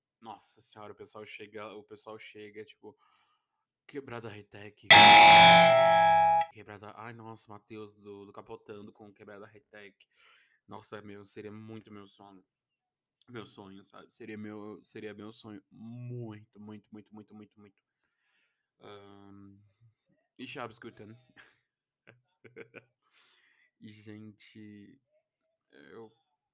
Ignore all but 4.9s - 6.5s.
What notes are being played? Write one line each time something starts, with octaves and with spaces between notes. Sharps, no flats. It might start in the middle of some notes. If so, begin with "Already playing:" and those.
E5 G5 G#5 A#5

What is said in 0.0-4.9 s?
nossa senhora, o pessoal chega o pessoal chega, tipo, Quebrada Hi-Tech,